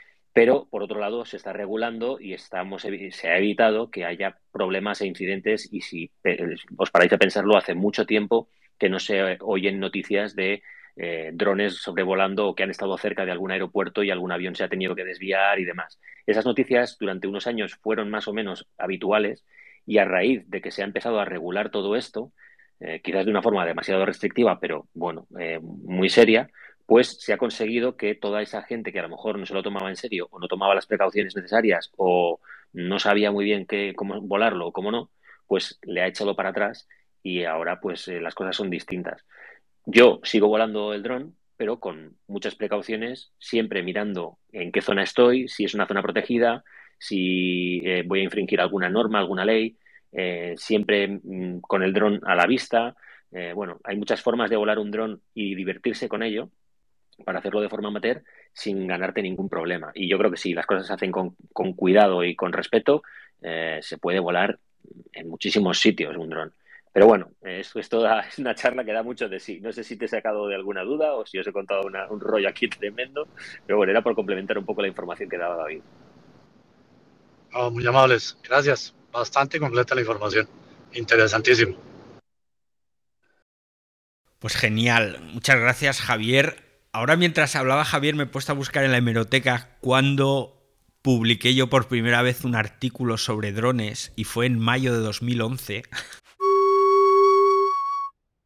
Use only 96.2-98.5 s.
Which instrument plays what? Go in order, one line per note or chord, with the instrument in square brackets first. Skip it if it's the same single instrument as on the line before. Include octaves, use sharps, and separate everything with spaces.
[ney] G4 [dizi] C#6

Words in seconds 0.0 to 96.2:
Pero, por otro lado, se está regulando y estamos, se ha evitado que haya problemas e incidentes. Y si os paráis a pensarlo, hace mucho tiempo que no se oyen noticias de eh, drones sobrevolando o que han estado cerca de algún aeropuerto y algún avión se ha tenido que desviar y demás. Esas noticias durante unos años fueron más o menos habituales y a raíz de que se ha empezado a regular todo esto, eh, quizás de una forma demasiado restrictiva, pero bueno, eh, muy seria, pues se ha conseguido que toda esa gente que a lo mejor no se lo tomaba en serio o no tomaba las precauciones necesarias o no sabía muy bien qué, cómo volarlo o cómo no, pues le ha echado para atrás y ahora pues las cosas son distintas. Yo sigo volando el dron, pero con muchas precauciones, siempre mirando en qué zona estoy, si es una zona protegida, si eh, voy a infringir alguna norma, alguna ley, eh, siempre mm, con el dron a la vista. Eh, bueno, hay muchas formas de volar un dron y divertirse con ello para hacerlo de forma amateur sin ganarte ningún problema. Y yo creo que si las cosas se hacen con, con cuidado y con respeto, se puede volar en muchísimos sitios un dron. Pero bueno, es, es, toda, es una charla que da mucho de sí. No sé si te he sacado de alguna duda o si os he contado un rollo aquí tremendo, pero bueno, era por complementar un poco la información que daba David. Oh, muy amables, gracias. Bastante completa la información. Interesantísimo. Pues genial, muchas gracias Javier. Ahora mientras hablaba Javier me he puesto a buscar en la hemeroteca cuando publiqué yo por primera vez un artículo sobre drones y fue en mayo de 2011.